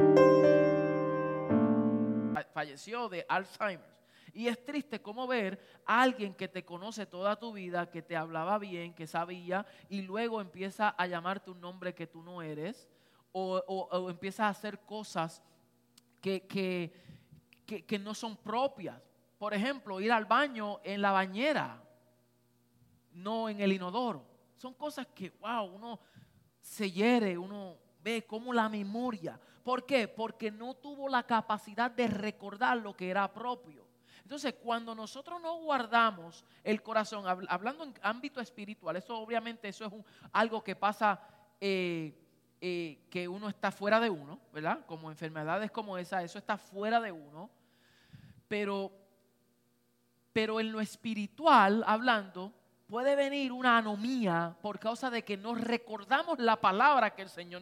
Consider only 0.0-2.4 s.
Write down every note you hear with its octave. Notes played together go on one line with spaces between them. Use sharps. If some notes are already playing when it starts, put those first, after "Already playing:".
Already playing: D#3 G3 D4 G4
C5
D5
A#2 A3 D4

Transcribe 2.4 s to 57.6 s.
falleció de Alzheimer. Y es triste como ver a alguien que te conoce toda tu vida, que te hablaba bien, que sabía, y luego empieza a llamarte un nombre que tú no eres, o, empiezas a hacer cosas que, que, no son propias. Por ejemplo, ir al baño en la bañera, no en el inodoro. Son cosas que, wow, uno se hiere, uno ve como la memoria. ¿Por qué? Porque no tuvo la capacidad de recordar lo que era propio. Entonces, cuando nosotros no guardamos el corazón, hablando en ámbito espiritual, eso obviamente eso es algo que pasa eh, eh, que uno está fuera de uno, ¿verdad? Como enfermedades como esa, eso está fuera de uno. Pero, pero en lo espiritual, hablando, puede venir una anomía por causa de que no recordamos la palabra que el Señor